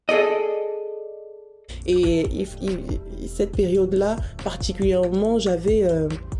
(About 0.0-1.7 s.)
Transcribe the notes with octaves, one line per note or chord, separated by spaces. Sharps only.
G#4 A4 D5 D#5